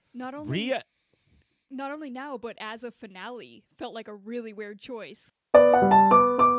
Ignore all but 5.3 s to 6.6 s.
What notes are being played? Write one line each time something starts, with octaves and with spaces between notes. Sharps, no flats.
B3 D5
F#5
G3
A5
B3 D6
B3 D6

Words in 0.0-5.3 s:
Not only Rhea, not only now, but as a finale, felt like a really weird choice.